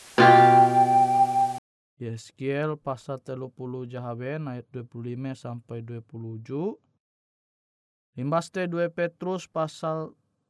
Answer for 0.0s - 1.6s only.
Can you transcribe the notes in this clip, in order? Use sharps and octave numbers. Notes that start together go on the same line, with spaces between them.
B2 F4 G4 G5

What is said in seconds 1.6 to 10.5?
Yeskiel pasal telu puluh jahawen ayat 25 sampai 27. Limbaste 2 Petrus pasal